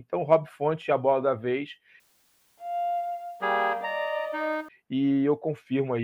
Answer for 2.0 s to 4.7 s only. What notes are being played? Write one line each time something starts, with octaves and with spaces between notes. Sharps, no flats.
F5
G3 A#3 G#4 G5
D5 D#5 A#5
D#4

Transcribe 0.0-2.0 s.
Então, Rob Fonte é a bola da vez